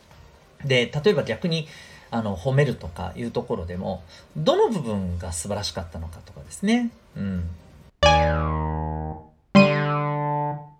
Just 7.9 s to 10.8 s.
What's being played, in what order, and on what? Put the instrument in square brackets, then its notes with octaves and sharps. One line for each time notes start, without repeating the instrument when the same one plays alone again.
[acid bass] D#2 [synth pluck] D5 G#5
[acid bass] D3 [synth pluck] G3 C6 D#7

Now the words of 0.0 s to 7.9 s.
で例えば逆にあの褒めるとかいうところでもどの部分が素晴らしかったのかとかですね,、うん。